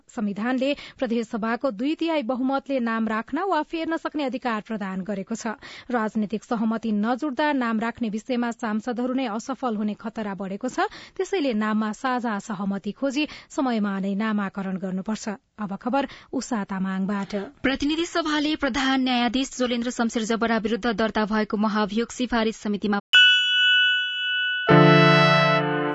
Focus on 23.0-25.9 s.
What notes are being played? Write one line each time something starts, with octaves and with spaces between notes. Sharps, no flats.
F#6 E7 F#7
D3 F3 A4 E5